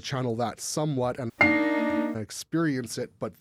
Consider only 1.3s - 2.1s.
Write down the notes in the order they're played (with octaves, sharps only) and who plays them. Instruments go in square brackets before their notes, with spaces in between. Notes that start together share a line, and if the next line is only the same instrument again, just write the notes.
[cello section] A#3 D#4 [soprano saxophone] D4 [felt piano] C7